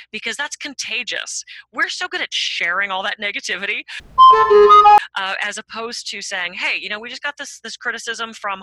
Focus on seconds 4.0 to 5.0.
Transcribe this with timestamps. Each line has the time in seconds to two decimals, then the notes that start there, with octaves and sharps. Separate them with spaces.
4.18 C6
4.31 A4
4.49 G#4
4.68 D#6
4.84 G#5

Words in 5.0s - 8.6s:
uh, as opposed to saying, hey, you know, we just got this, this criticism from